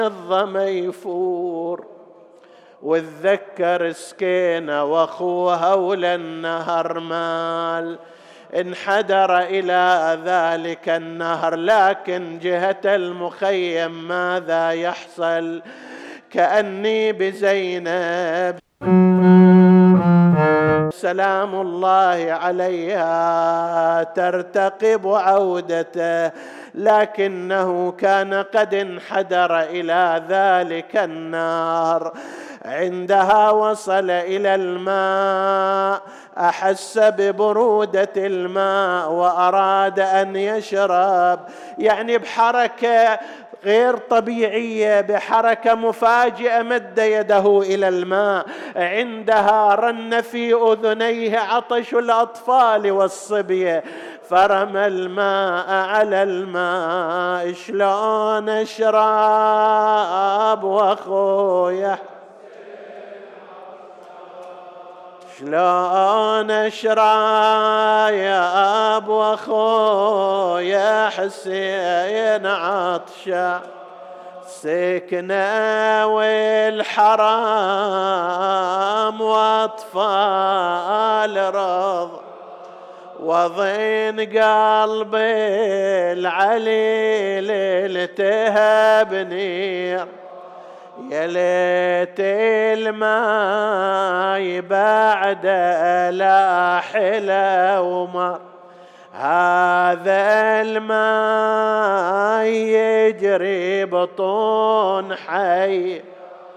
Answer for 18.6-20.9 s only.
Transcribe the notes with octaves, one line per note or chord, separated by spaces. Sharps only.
F#3
F#3
F3
D#3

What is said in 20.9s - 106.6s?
سلام الله عليها ترتقب عودته لكنه كان قد انحدر إلى ذلك النار. عندها وصل إلى الماء أحس ببرودة الماء وأراد أن يشرب يعني بحركة غير طبيعية بحركة مفاجئة مد يده إلى الماء. عندها رن في أذنيه عطش الأطفال والصبيه فرمى الماء على الماء. شلون اشرب واخويا شلون اشرى يا أبو أخويا حسين عطشا سكنة والحرام وأطفال رض. وضين قلبي العليل التهب نير يا ليت الماي بعد لا حلا ومر هذا الماء يجري بطون حي